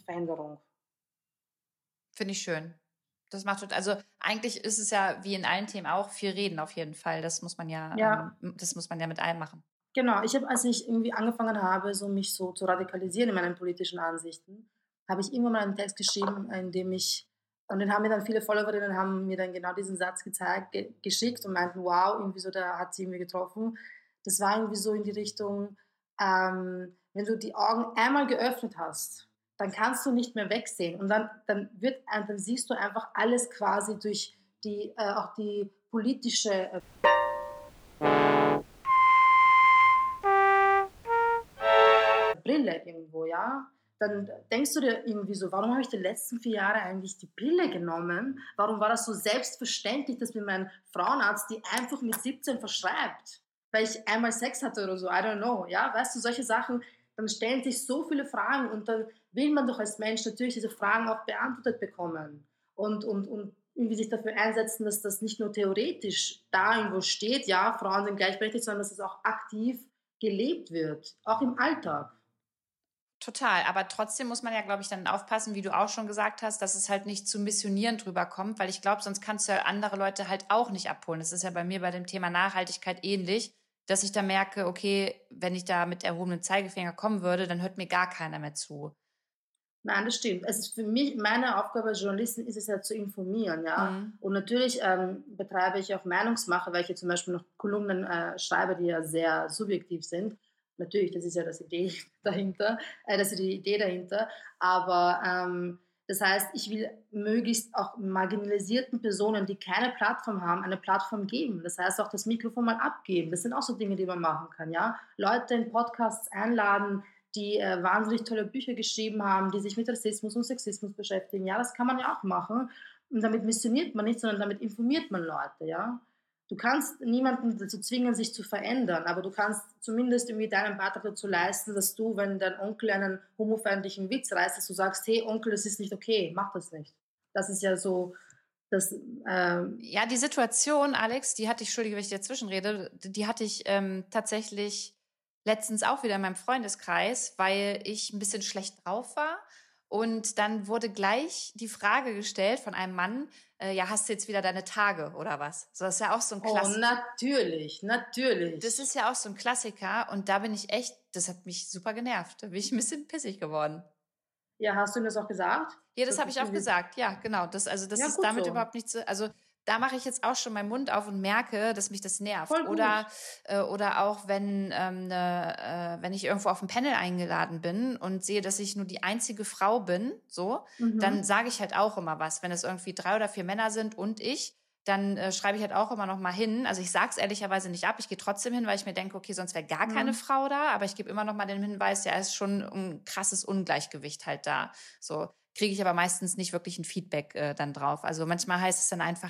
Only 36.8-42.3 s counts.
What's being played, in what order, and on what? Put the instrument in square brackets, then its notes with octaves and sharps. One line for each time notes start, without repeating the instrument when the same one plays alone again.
[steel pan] C5 D5 A#5
[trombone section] B2 D3 E3 G#3
[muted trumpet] C6
G4
A#4
[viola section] A4 C#5 E5 G5 A5 A#5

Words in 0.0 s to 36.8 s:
Veränderung. Finde ich schön. Das macht also eigentlich ist es ja wie in allen Themen auch viel reden auf jeden Fall. Das muss man ja, ja. Ähm, das muss man ja mit allem machen. Genau. Ich habe, als ich irgendwie angefangen habe, so mich so zu radikalisieren in meinen politischen Ansichten, habe ich irgendwann mal einen Text geschrieben, in dem ich und den haben mir dann viele Followerinnen haben mir dann genau diesen Satz gezeigt, ge geschickt und meinten, wow, irgendwie so, da hat sie irgendwie getroffen. Das war irgendwie so in die Richtung, ähm, wenn du die Augen einmal geöffnet hast, dann kannst du nicht mehr wegsehen und dann, dann wird, dann siehst du einfach alles quasi durch die, äh, auch die politische äh,